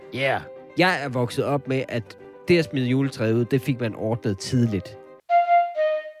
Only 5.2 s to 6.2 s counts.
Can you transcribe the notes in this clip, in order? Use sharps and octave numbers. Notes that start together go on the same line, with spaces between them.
F5
F5
D#5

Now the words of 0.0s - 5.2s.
Ja, yeah. Jeg er vokset op med, at det at smide juletræet ud, det fik man ordnet tidligt.